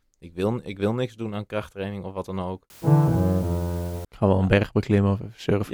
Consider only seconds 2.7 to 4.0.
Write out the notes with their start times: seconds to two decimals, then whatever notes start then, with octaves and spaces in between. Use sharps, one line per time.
2.83 D3 E3
3.12 F#2
3.45 F2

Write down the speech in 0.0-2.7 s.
Ik wil, ik wil niks doen aan krachttraining of wat dan ook.